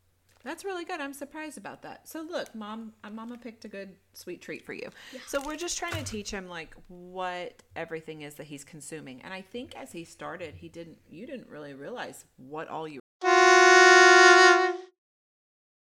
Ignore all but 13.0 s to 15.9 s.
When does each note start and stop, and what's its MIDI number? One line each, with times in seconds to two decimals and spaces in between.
13.24 14.82 65
13.24 14.82 66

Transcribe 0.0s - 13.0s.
That's really good. I'm surprised about that. So look, mom, uh, mama picked a good sweet treat for you. So we're just trying to teach him like what everything is that he's consuming. And I think as he started, he didn't you didn't really realize what all you